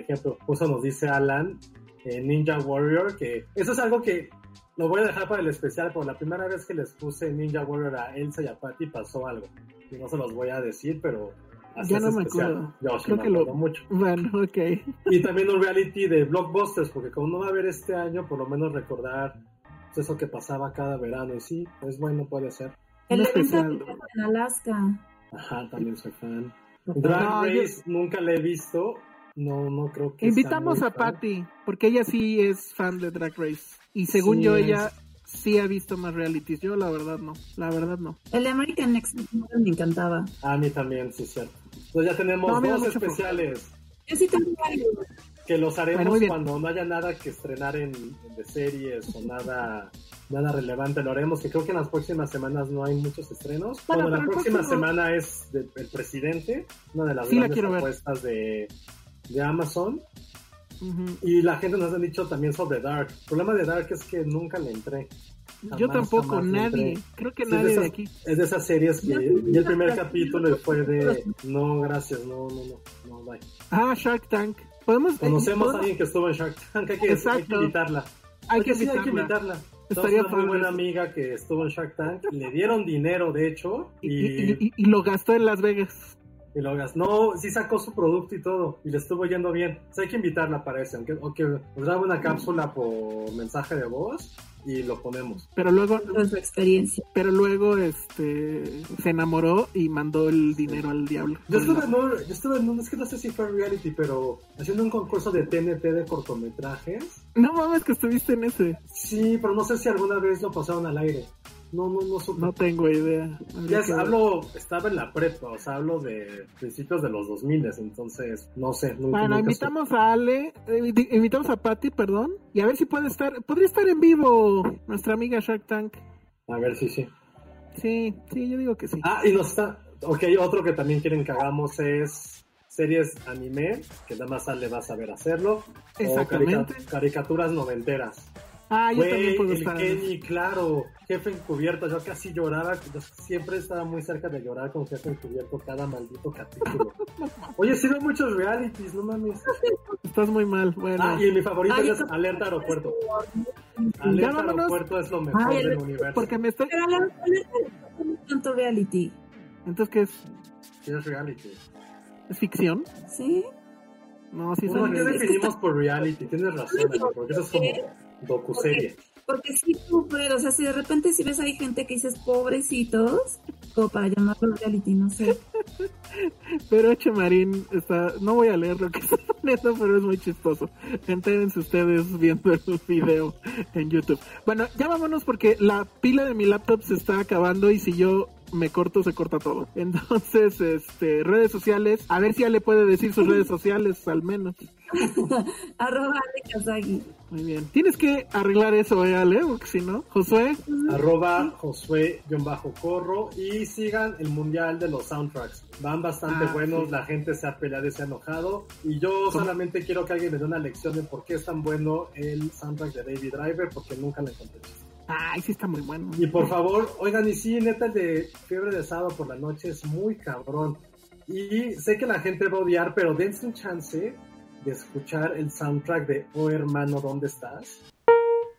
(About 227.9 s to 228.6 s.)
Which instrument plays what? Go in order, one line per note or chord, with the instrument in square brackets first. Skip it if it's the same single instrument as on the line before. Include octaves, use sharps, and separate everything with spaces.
[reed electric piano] A#4